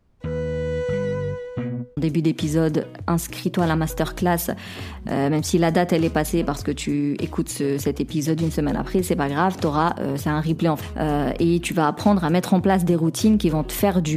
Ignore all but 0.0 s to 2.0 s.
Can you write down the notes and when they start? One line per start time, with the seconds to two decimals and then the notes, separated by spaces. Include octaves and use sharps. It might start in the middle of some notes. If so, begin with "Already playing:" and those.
0.24 D#2 B4
0.88 G1 G3
1.57 B2 A#3 B3